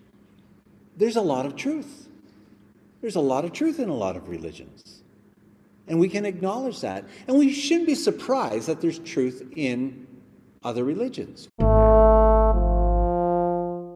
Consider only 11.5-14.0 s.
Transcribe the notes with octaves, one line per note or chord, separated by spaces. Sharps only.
G#1 A3
F3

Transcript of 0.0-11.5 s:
there's a lot of truth. There's a lot of truth in a lot of religions. And we can acknowledge that. And we shouldn't be surprised that there's truth in other religions.